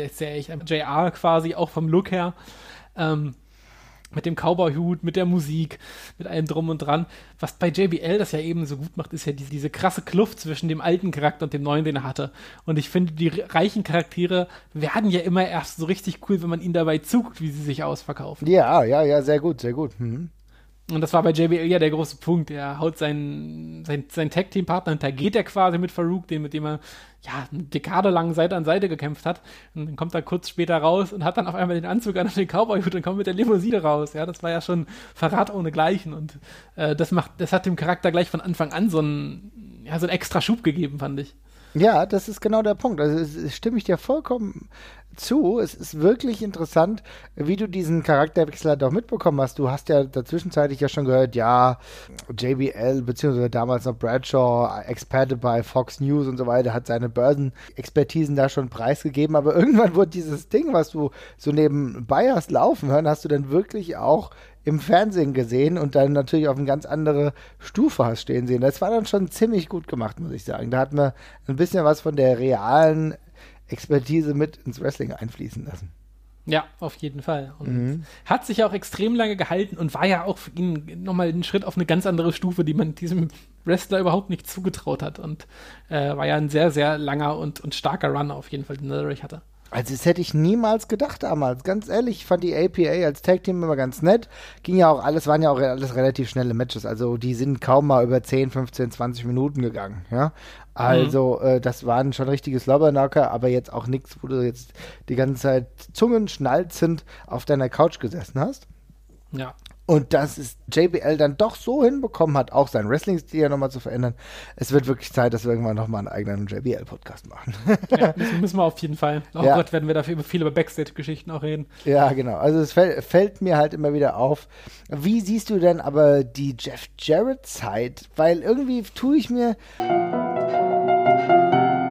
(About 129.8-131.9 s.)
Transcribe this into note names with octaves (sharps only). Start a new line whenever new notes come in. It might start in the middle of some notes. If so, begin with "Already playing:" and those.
Already playing: A#2 F#5
F3 F5
B3 E5
B2 E5
F5
F#3
F5
B2
F5
C3 F5
F3 F5
C3 F#5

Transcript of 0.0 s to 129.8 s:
ist ja echt JR quasi, auch vom Look her. Ähm, mit dem Cowboy-Hut, mit der Musik, mit allem drum und dran. Was bei JBL das ja eben so gut macht, ist ja diese, diese krasse Kluft zwischen dem alten Charakter und dem neuen, den er hatte. Und ich finde, die reichen Charaktere werden ja immer erst so richtig cool, wenn man ihnen dabei zuguckt, wie sie sich ausverkaufen. Ja, ja, ja, sehr gut, sehr gut. Mhm. Und das war bei JBL ja der große Punkt. Er haut seinen, sein, sein Tag-Team-Partner und da geht er quasi mit Farouk, den, mit dem er ja eine Dekade lang Seite an Seite gekämpft hat. Und dann kommt er kurz später raus und hat dann auf einmal den Anzug an und den Cowboy-Hut und kommt mit der Limousine raus. Ja, das war ja schon Verrat ohne Gleichen. Und äh, das macht, das hat dem Charakter gleich von Anfang an so einen, ja, so einen extra Schub gegeben, fand ich. Ja, das ist genau der Punkt. Also stimme ich dir vollkommen zu. Es ist wirklich interessant, wie du diesen Charakterwechsel halt auch mitbekommen hast. Du hast ja dazwischenzeitlich ja schon gehört, ja, JBL, beziehungsweise damals noch Bradshaw, Experte bei Fox News und so weiter, hat seine Börsenexpertisen da schon preisgegeben. Aber irgendwann wurde dieses Ding, was du so nebenbei hast laufen hören, hast du dann wirklich auch im Fernsehen gesehen und dann natürlich auf eine ganz andere Stufe hast stehen sehen. Das war dann schon ziemlich gut gemacht, muss ich sagen. Da hat man ein bisschen was von der realen Expertise mit ins Wrestling einfließen lassen. Ja, auf jeden Fall. Und mhm. hat sich auch extrem lange gehalten und war ja auch für ihn nochmal ein Schritt auf eine ganz andere Stufe, die man diesem Wrestler überhaupt nicht zugetraut hat. Und äh, war ja ein sehr, sehr langer und, und starker Run auf jeden Fall, den Leatherich hatte. Also das hätte ich niemals gedacht damals. Ganz ehrlich, ich fand die APA als Tag Team immer ganz nett. Ging ja auch alles, waren ja auch alles relativ schnelle Matches. Also die sind kaum mal über 10, 15, 20 Minuten gegangen. Ja, also mhm. äh, das waren schon richtige Slobberknocker, aber jetzt auch nichts, wo du jetzt die ganze Zeit Zungen schnalzend auf deiner Couch gesessen hast. Ja. Und dass es JBL dann doch so hinbekommen hat, auch seinen Wrestling-Stil ja nochmal zu verändern. Es wird wirklich Zeit, dass wir irgendwann nochmal einen eigenen JBL-Podcast machen. ja, müssen, müssen wir auf jeden Fall. Oh ja. Gott, werden wir dafür viel über Backstage-Geschichten auch reden. Ja, genau. Also es fällt, fällt mir halt immer wieder auf. Wie siehst du denn aber die Jeff Jarrett-Zeit? Weil irgendwie tue ich mir